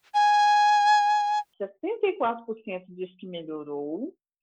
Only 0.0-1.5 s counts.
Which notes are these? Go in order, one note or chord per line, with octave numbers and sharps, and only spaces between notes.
G#5